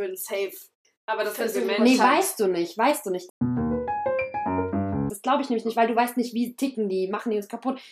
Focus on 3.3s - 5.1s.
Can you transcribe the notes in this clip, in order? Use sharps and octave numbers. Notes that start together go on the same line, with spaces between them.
B2
D#2
B4
G#5
C5
D7
G#5
F#2
A#4
G2
C#2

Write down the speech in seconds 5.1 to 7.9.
Das glaube ich nämlich nicht, weil du weißt nicht, wie ticken die, machen die uns kaputt.